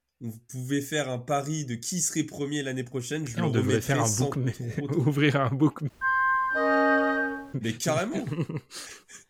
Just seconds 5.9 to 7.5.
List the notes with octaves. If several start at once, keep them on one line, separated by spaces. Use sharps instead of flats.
C6 G6
C#4 A#4 D#5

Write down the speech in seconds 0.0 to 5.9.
vous pouvez faire un pari de qui serait premier l'année prochaine, je on devrait faire un book, ouvrir un book.